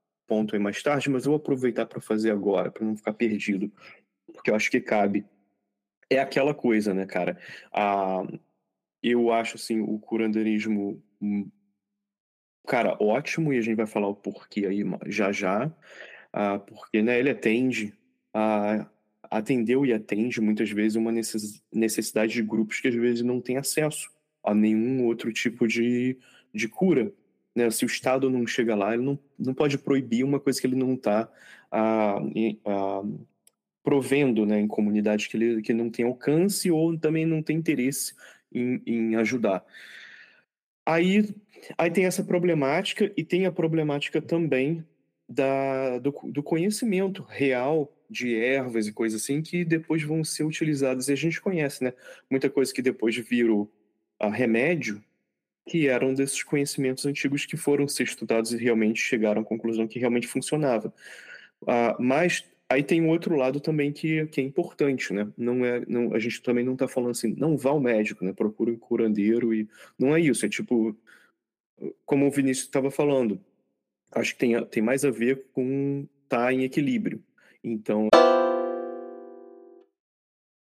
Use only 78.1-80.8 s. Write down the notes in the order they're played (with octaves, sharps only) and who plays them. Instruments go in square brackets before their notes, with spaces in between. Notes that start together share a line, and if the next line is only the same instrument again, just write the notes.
[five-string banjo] B3 E4 F4 G4 C5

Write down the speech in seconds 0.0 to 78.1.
ponto aí mais tarde, mas eu vou aproveitar para fazer agora, para não ficar perdido, porque eu acho que cabe. É aquela coisa, né, cara? Uh, eu acho assim, o curanderismo hum, cara, ótimo, e a gente vai falar o porquê aí já já, uh, porque né, ele atende, atendeu e atende muitas vezes uma necessidade de grupos que às vezes não têm acesso a nenhum outro tipo de, de cura. Né? Se o Estado não chega lá, ele não, não pode proibir uma coisa que ele não está uh, uh, provendo né, em comunidades que ele que não tem alcance ou também não tem interesse em, em ajudar. Aí, aí tem essa problemática e tem a problemática também da, do, do conhecimento real de ervas e coisas assim que depois vão ser utilizadas. E a gente conhece, né? Muita coisa que depois virou a remédio, que eram desses conhecimentos antigos que foram ser estudados e realmente chegaram à conclusão que realmente funcionava. Uh, mas Aí tem um outro lado também que, que é importante, né? Não é, não, a gente também não está falando assim, não vá ao médico, né? Procure um curandeiro e não é isso. É tipo, como o Vinícius estava falando, acho que tem, tem mais a ver com estar tá em equilíbrio. Então,